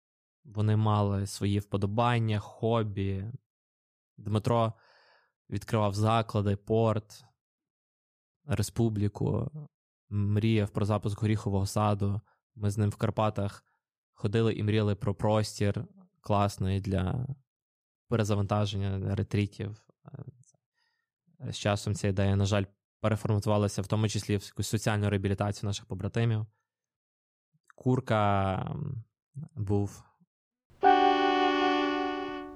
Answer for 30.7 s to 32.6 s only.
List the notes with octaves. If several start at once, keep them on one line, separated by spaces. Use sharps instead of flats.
D4 F#4 G4 F#5 G5